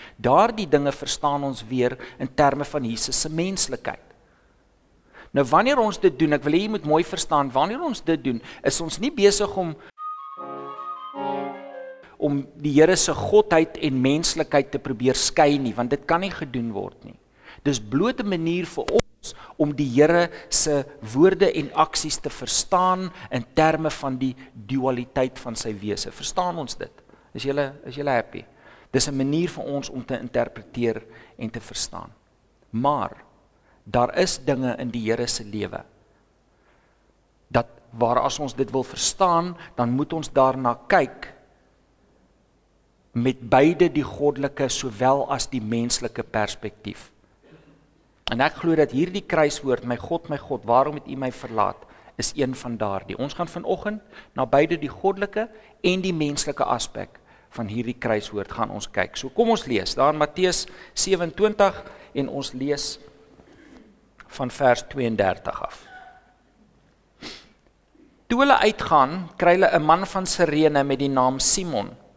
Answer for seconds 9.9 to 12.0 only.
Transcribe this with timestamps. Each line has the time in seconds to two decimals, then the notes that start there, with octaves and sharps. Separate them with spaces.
9.98 D#6
10.17 C#6
10.31 C#6
10.37 C#3 F3 G#3 D#6
10.57 C#6
10.76 D#6
10.95 C6
11.14 C#3 G3 C#4 A#5
11.34 F5
11.53 C#5
11.73 C5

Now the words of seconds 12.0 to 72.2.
om die Here se godheid en menslikheid te probeer skei nie, want dit kan nie gedoen word nie. Dis bloot 'n manier vir ons om die Here se woorde en aksies te verstaan in terme van die dualiteit van sy wese. Verstaan ons dit? Is julle is julle happy? Dis 'n manier vir ons om te interpreteer en te verstaan. Maar daar is dinge in die Here se lewe dat waar as ons dit wil verstaan, dan moet ons daarna kyk met beide die goddelike sowel as die menslike perspektief. En ek glo dat hierdie kruiswoord, my God, my God, waarom het U my verlaat, is een van daardie. Ons gaan vanoggend na beide die goddelike en die menslike aspek van hierdie kruiswoord gaan ons kyk. So kom ons lees daar in Matteus 27 en ons lees van vers 32 af. Toe hulle uitgaan, kry hulle 'n man van Sirene met die naam Simon